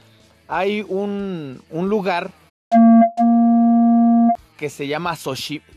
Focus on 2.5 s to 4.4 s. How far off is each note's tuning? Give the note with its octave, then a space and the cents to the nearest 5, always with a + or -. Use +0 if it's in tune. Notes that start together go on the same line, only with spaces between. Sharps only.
A#3 -30
A#3 +0